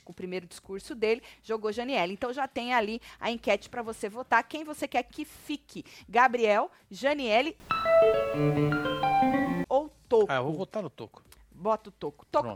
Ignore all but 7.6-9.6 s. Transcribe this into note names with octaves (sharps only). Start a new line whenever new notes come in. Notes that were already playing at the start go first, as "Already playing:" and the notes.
E6
E5
A4
C#5
D3
D3
F6
C5
G5
C4
C#4
F3